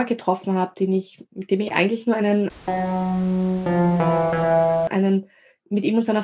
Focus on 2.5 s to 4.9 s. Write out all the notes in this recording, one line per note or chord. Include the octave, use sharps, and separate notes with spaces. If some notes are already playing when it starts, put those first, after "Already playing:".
F#3
F3
E3
E3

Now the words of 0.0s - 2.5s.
getroffen habe, den ich, mit dem ich eigentlich nur einen,